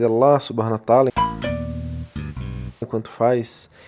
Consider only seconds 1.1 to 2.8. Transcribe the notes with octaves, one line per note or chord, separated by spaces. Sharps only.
A1 A#3 B5
D#2 A#2 B3 D5
D2 G2
B1 G2